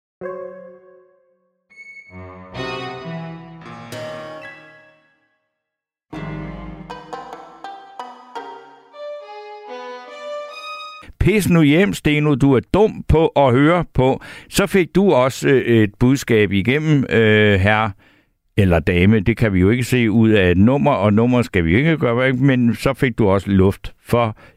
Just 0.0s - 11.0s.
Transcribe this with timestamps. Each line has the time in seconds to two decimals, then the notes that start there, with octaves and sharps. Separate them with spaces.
0.21 F#3 C5 C#5
1.71 C#7
2.10 F#2
2.52 B1 C3 F#4 D#6
3.01 E3
3.61 G#1 A#2
3.92 D#3 C#4
4.42 G#6 B6 E7
6.13 G#1 G#2 C3 D#3 F3 G3 G#3
6.90 D#4 B4
7.13 B3 C4
7.33 E3
7.64 G4
7.99 B3 B5
8.35 C#3 G4 A#4
8.95 D5
9.25 G#4
9.67 B3
10.10 D5
10.53 D#6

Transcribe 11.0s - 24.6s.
Pis nu hjem, Steno, du er dum på at høre på. Så fik du også øh, et budskab igennem, øh, her eller dame, det kan vi jo ikke se ud af et nummer, og nummer skal vi ikke gøre, men så fik du også luft for